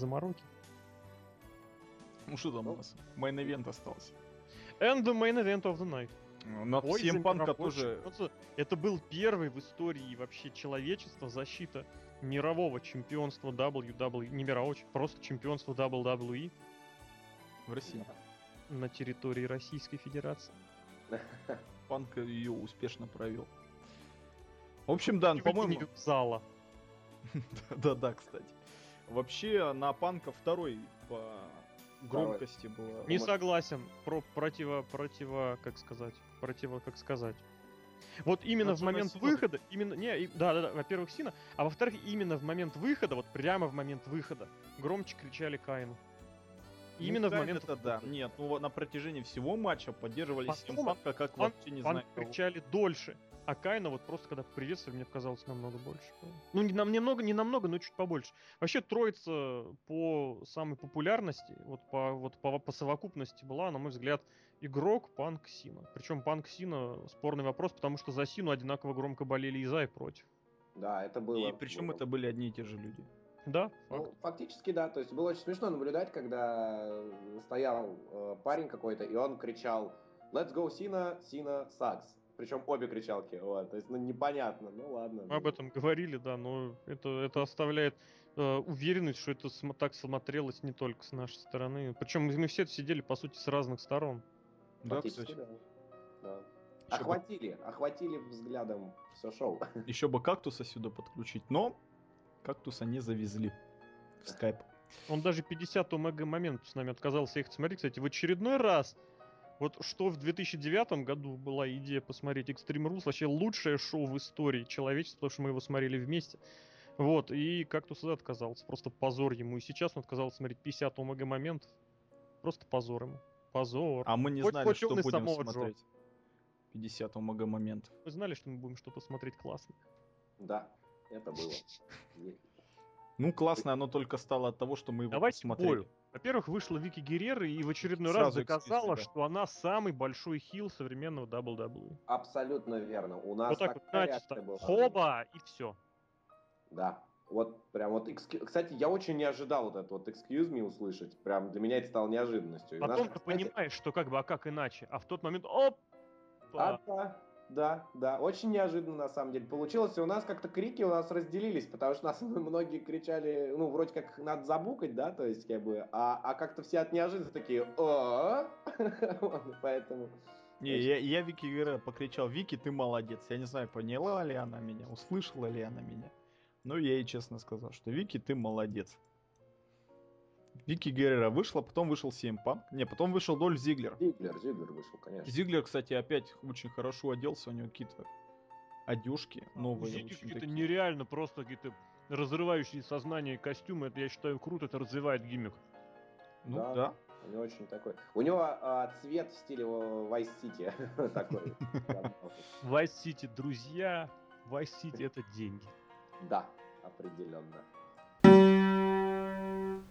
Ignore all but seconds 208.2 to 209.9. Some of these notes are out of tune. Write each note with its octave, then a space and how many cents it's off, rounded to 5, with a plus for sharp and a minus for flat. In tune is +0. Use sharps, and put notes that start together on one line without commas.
G3 -35